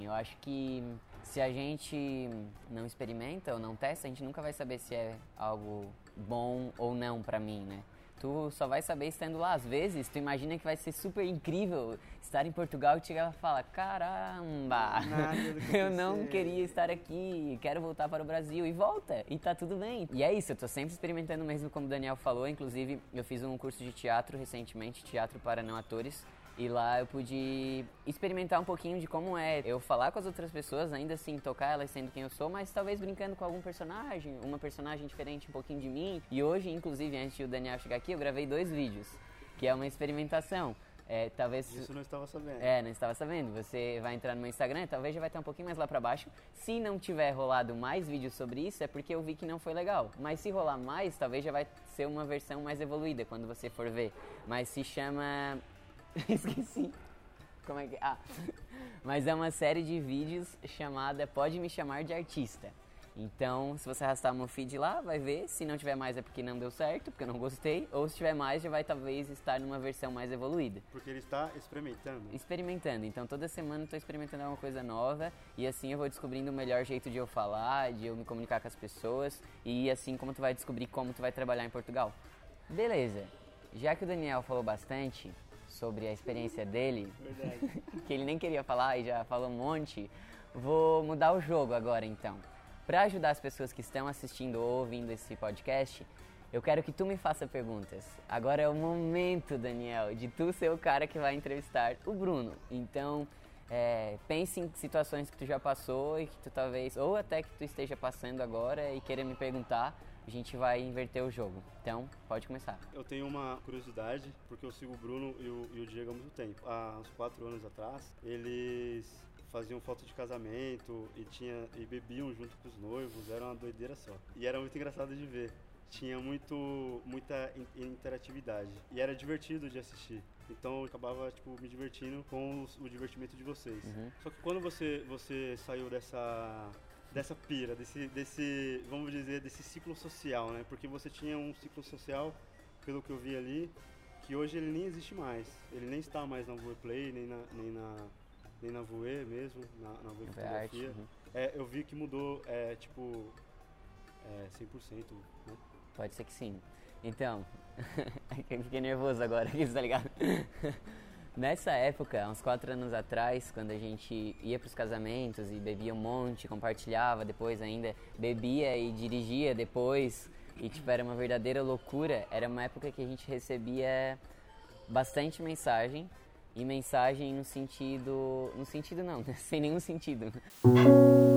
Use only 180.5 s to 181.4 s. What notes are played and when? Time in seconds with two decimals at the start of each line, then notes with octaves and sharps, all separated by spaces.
180.64 B2
180.85 C#4